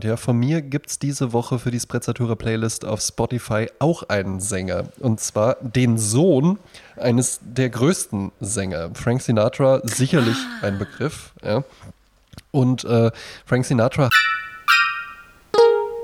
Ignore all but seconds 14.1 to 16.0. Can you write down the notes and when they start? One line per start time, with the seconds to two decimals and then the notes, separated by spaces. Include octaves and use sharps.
14.11 E6 F#6 A6 A#6 D7
14.68 D6 E6 F6 G6 A#6 D#7
15.54 G#4 A#4